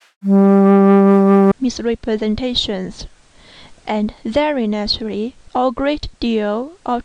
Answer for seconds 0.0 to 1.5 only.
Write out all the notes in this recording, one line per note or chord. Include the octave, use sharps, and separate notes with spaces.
G3